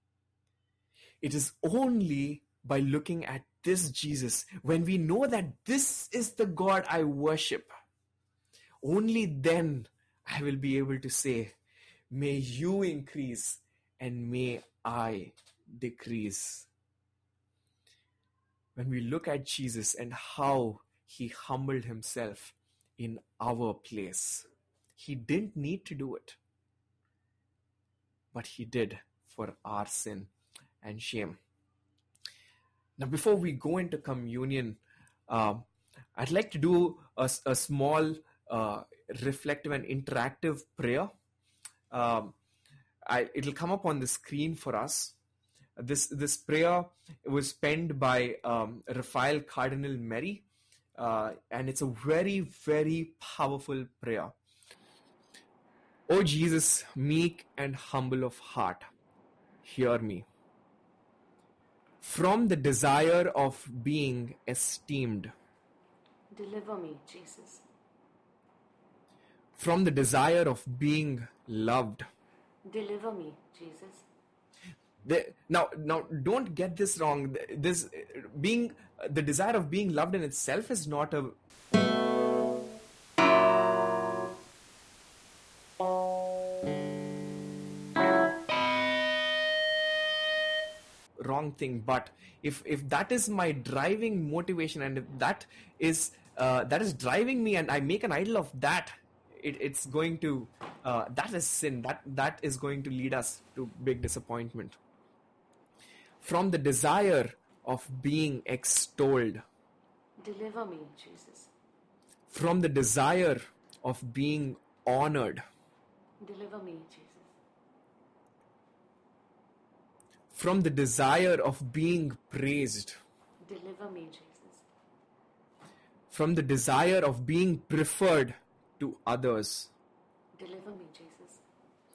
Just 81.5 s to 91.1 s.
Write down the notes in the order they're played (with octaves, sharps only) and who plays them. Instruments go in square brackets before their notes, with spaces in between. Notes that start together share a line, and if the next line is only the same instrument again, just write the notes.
[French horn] B2 [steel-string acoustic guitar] A3
[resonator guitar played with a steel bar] F#2 A#2 F#3 E4
[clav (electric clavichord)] F#3
[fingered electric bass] G2 D3
[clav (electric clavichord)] C#2 F#3 [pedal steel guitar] E4
[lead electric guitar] D#5 B5